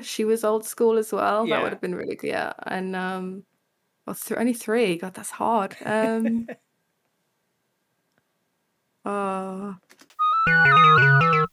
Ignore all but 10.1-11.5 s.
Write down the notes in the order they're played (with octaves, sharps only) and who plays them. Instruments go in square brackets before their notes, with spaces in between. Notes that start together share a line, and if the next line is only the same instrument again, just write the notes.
[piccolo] D#6
E6
[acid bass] E3 [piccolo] F#6
[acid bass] C#3
[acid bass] E3 [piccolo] D#6
[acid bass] D#3
[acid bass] B2 [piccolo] F#6
[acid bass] C#3
[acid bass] E3 [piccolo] E6
[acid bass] D#3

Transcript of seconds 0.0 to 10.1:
She was old school as well. Yeah. That would have been really good. Yeah, and um, well, th- only three. God, that's hard. Um, oh,